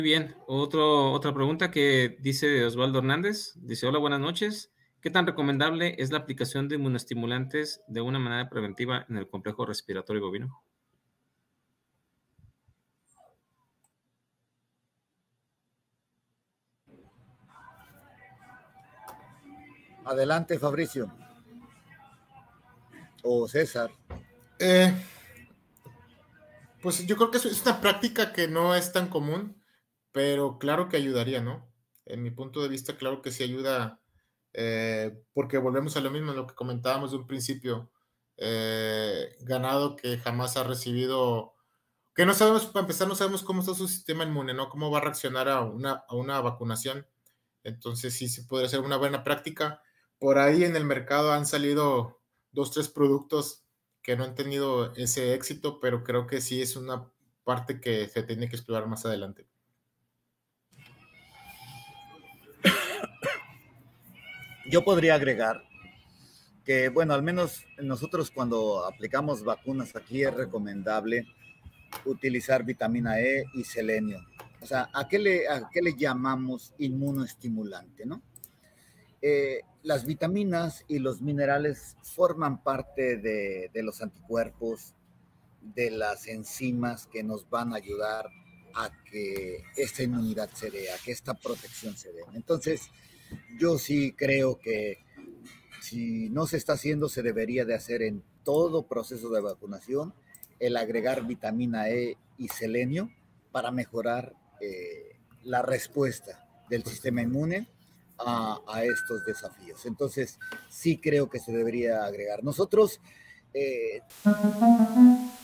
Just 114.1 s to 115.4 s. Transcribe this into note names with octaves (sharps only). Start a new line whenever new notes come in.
G#3
G#3
A#3
A3
B3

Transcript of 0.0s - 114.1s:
bien. Otra pregunta que dice Osvaldo Hernández. Dice, hola, buenas noches. ¿Qué tan recomendable es la aplicación de inmunoestimulantes de una manera preventiva en el complejo respiratorio bovino? Adelante, Fabricio. O César. Eh, pues yo creo que es una práctica que no es tan común, pero claro que ayudaría, ¿no? En mi punto de vista, claro que sí ayuda, eh, porque volvemos a lo mismo, lo que comentábamos de un principio, eh, ganado que jamás ha recibido, que no sabemos, para empezar, no sabemos cómo está su sistema inmune, ¿no? Cómo va a reaccionar a una, a una vacunación. Entonces sí se podría ser una buena práctica. Por ahí en el mercado han salido dos, tres productos que no han tenido ese éxito, pero creo que sí es una parte que se tiene que explorar más adelante. Yo podría agregar que, bueno, al menos nosotros cuando aplicamos vacunas aquí es recomendable utilizar vitamina E y selenio. O sea, ¿a qué le, a qué le llamamos inmunoestimulante, no? Eh, las vitaminas y los minerales forman parte de, los anticuerpos, de las enzimas que nos van a ayudar a que esta inmunidad se dé, a que esta protección se dé. Entonces, yo sí creo que si no se está haciendo, se debería de hacer en todo proceso de vacunación el agregar vitamina E y selenio para mejorar eh, la respuesta del sistema inmune a, estos desafíos. Entonces, sí creo que se debería agregar. Nosotros eh,